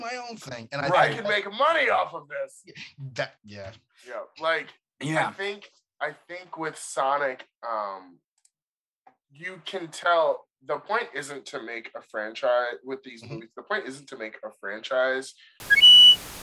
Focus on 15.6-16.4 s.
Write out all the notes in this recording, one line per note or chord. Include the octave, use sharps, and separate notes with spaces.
G#6
C#7
F#7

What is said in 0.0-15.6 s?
my own thing. And I I can make money off of this. that, yeah. Yeah, like yeah, I think I think with Sonic, um, you can tell the point isn't to make a franchise with these Mhm. movies. The point isn't to make a franchise